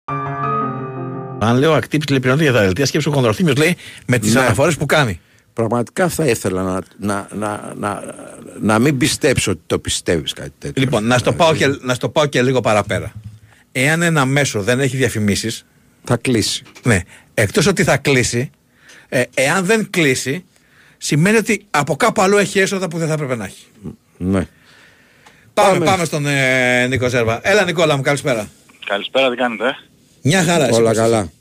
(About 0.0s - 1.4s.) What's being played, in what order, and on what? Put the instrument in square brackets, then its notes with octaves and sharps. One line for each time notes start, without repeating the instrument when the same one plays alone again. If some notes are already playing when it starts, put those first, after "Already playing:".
[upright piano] C#3 D6
C#3 D6
A3 D#6
C3
C3
F3
C3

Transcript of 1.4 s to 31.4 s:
Αν λέω ακτύπη τηλεπληρώνεται για τα δελτία, σκέψου ο Κονδροθύμιο λέει με τις Ναι. αναφορές που κάνει. Πραγματικά θα ήθελα να, να, να, να, να μην πιστέψω ότι το πιστεύεις κάτι τέτοιο. Λοιπόν, να στο, πάω και, να στο πάω και λίγο παραπέρα. Εάν ένα μέσο δεν έχει διαφημίσεις, Θα κλείσει. ναι, εκτός ότι θα κλείσει, ε, εάν δεν κλείσει, σημαίνει ότι από κάπου αλλού έχει έσοδα που δεν θα έπρεπε να έχει. Ναι. Πάμε, Πάμε. πάμε στον ε, Νίκο Ζέρβα. Έλα, Νικόλα μου, καλησπέρα. Καλησπέρα, τι κάνετε, ε; Μια χαρά, εσύ Όλα πώς καλά.